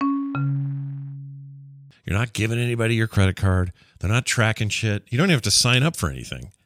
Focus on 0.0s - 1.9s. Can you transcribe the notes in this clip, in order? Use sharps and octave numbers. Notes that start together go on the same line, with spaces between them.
C#4
C#3